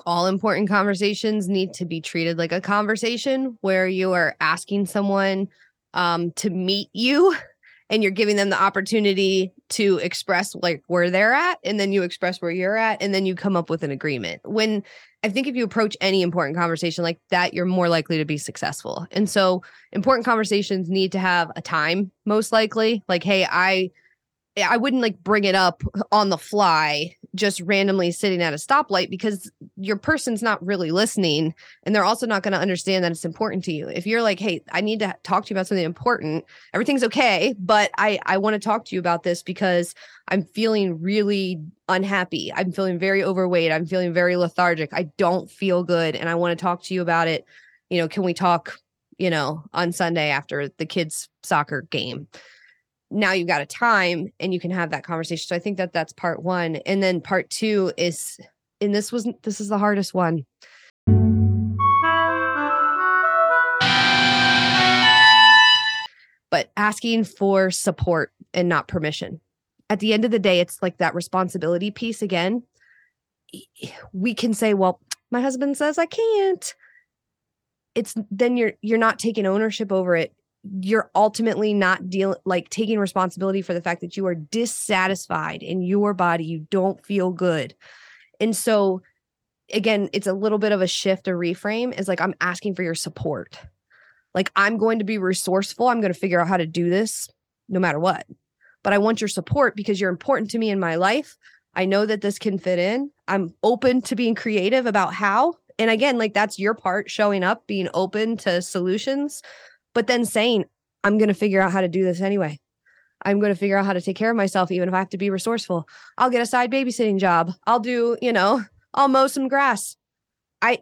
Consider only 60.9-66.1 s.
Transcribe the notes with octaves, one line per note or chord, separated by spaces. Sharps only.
G2 A3 F#4
C#6
E4
C5
D4
E6
F#4
E5
B4
B2 F3 G5
B2 F#4
A5 B5